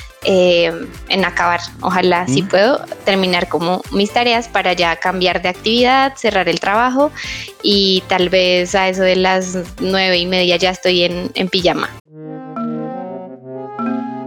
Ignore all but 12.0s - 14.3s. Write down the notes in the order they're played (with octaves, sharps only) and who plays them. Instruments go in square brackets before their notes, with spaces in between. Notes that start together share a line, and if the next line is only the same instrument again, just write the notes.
[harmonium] D#3
C4
D#3
[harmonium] D#3 [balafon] A#3
[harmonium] C4
F#3
C3
C3
C3
G#4
C3
[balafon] A#3
[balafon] C4 [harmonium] G#4
[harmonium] C3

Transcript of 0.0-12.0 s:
eh, en acabar. Ojalá si puedo terminar como mis tareas para ya cambiar de actividad, cerrar el trabajo y tal vez a eso de las nueve y media ya estoy en, en pijama.